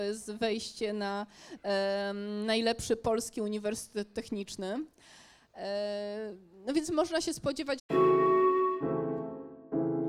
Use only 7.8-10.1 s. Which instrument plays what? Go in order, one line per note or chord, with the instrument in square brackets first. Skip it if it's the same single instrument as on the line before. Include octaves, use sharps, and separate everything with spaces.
[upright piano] C#3 E3 A3 C4 E4 [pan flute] F#4
[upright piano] C#3 E3 A3 C4 E4
C#3 E3 A3 C4 E4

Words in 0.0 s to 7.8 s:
jest wejście na najlepszy polski uniwersytet techniczny. E, no więc można się spodziewać,